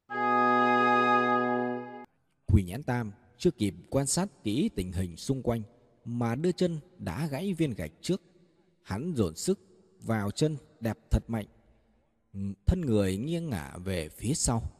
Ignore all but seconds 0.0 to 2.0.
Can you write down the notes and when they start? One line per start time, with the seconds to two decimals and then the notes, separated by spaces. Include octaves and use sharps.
0.12 B2 G#4 G#5 D#6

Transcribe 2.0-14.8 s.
Quỷ nhãn tam chưa kịp quan sát kỹ tình hình xung quanh mà đưa chân đã gãy viên gạch trước. Hắn dồn sức vào chân đạp thật mạnh thân người nghiêng ngả về phía sau,